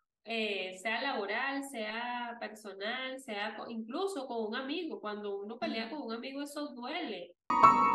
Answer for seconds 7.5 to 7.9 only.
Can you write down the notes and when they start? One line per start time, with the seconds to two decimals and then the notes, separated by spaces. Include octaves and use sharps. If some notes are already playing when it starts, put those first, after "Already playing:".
Already playing: A#5 B5 C#6 D#6
7.63 C#6 E6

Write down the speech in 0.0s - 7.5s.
eh, sea laboral, sea personal, sea incluso con un amigo. Cuando uno pelea con un amigo, eso duele.